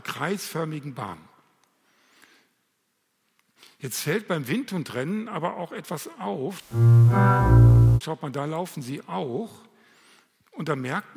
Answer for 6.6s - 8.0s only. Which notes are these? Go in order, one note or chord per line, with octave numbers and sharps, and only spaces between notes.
A#2
B2 G3
A#1